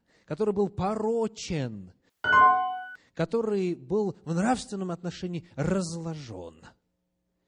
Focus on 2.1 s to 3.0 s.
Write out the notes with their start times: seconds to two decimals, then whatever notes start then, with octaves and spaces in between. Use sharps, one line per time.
2.24 F#6
2.32 C6
2.41 F#5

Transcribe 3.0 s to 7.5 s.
который был в нравственном отношении разложен–